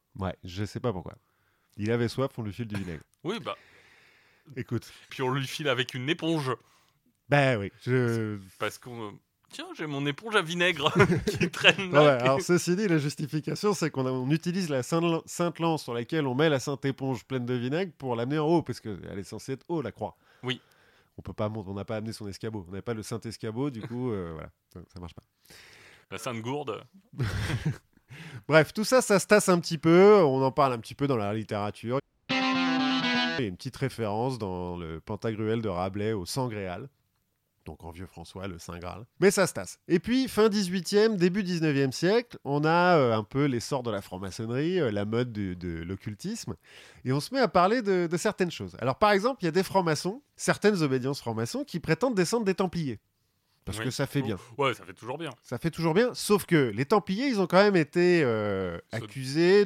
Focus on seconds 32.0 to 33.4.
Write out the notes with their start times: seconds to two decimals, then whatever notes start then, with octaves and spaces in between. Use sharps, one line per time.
32.31 G3 C4
32.42 G3
32.55 F3
32.67 E3
32.79 D3
32.91 E3
33.03 E3 B3
33.15 B3